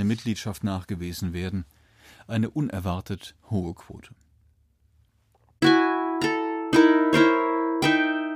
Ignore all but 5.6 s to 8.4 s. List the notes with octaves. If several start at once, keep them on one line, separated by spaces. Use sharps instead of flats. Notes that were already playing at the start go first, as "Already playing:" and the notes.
E4 F#4 G#5
A4 A#5
D#4 E4 A#4
E4 A#4 C5 C#5
D#4 E5 G5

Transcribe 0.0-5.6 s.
Mitgliedschaft nachgewiesen werden, eine unerwartet hohe Quote.